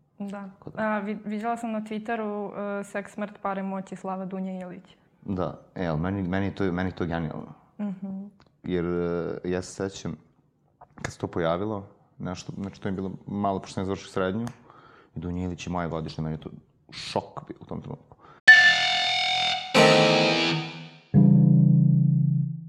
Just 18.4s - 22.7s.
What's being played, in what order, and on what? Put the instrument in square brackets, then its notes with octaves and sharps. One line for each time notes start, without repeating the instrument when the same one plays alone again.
[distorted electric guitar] F5 F#5 [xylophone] A6
[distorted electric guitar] E2 [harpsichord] D#3 A3 C4
[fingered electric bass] C#3 E3 G3 D4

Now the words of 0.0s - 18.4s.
Da. da. A, vidjela sam na Twitteru uh, Seks, smrt, pare, moći, Slava Dunja Ilić. Da, e, ali meni, meni, to, meni to genijalno. Mm -hmm. Jer uh, ja se sećam, kad se to pojavilo, nešto, znači to je bilo malo pošto sam završio srednju, i Dunja Ilić je moja godišnja, meni je to šok bio u tom trenutku